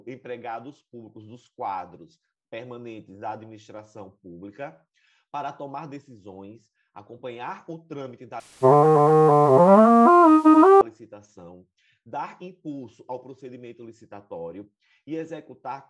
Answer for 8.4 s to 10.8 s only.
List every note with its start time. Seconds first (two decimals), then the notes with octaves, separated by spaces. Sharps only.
8.63 C3
8.71 D3
8.84 D#3
8.96 D3
9.09 D#3
9.29 D3
9.48 C3
9.58 F3
9.68 G3
9.77 A3
9.87 A#3
10.07 F4
10.26 D#4
10.45 D#4
10.55 D#4
10.65 G4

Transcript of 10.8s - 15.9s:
licitação, dar impulso ao procedimento licitatório e executar